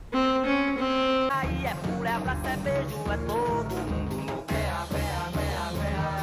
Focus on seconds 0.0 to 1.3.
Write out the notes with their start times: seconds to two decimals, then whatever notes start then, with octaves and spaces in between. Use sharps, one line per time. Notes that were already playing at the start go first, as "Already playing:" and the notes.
0.13 C4
0.45 C#4
0.78 C4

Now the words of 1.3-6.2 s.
Aí é pula, é abraço, é beijo, é todo mundo louco. É água, é água, é água, é